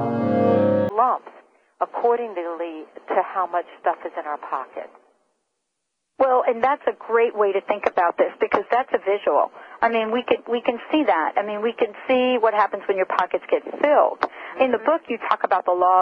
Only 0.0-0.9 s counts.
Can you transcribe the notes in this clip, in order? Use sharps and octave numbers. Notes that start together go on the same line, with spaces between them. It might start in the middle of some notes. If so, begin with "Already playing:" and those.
Already playing: A#2 C#3 A#3
G#2
F#3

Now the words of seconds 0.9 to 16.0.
lumps accordingly to how much stuff is in our pocket. Well, and that's a great way to think about this because that's a visual. I mean, we can we can see that. I mean, we can see what happens when your pockets get filled. In the mm-hmm. book, you talk about the law